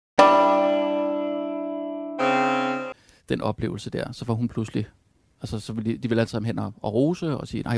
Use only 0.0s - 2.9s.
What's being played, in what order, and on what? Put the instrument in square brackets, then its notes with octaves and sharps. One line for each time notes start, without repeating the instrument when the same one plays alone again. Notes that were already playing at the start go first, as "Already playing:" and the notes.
[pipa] G3 [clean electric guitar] D4 E4
[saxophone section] C#3 C4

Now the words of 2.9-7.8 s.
den oplevelse der. Så var hun pludselig... Altså, så ville de, de ville altid ham hen og, og rose og sige, nej,